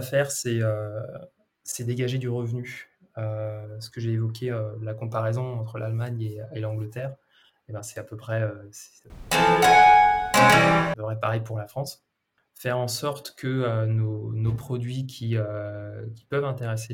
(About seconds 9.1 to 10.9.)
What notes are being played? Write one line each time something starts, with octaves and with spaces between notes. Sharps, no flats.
E3 F3 A4
F#5 G#5
G#3 C4 C#4
E3 G3